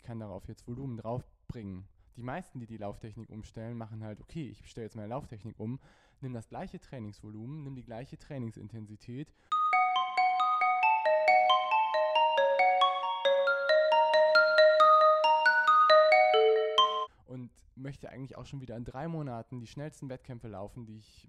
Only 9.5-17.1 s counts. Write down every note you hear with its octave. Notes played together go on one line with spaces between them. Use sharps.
D#6
F#5
C6
F#5
D#6
F#5
A5
D#5
F#5
C6
A5
D#5
A#5
C#5
F#5
C#6
A#5
C#5
F6
D#5
A#5
D#5
F6
D#5
D#6
D#5
A#5
F#6
D#6
D#5
F#5
A4
D#5
C6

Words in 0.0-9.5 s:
kann darauf jetzt Volumen draufbringen. Die meisten, die die Lauftechnik umstellen, machen halt, okay, ich stelle jetzt meine Lauftechnik um, nimm das gleiche Trainingsvolumen, nimm die gleiche Trainingsintensität